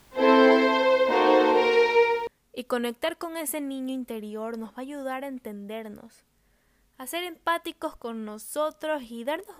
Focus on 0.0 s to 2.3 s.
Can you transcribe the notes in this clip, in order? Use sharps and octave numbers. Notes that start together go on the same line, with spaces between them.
C4 E4 A4 C5
A#3 D#4 F#4 A4 C5
A#4